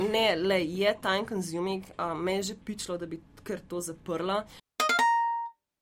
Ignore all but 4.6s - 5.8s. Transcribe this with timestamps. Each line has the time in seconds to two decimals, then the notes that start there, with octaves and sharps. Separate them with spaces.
4.80 D#5
4.89 F5
4.99 A#5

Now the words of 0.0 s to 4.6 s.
Ne, le je time consuming, uh, me je že pičlo, da bi kar to zaprla.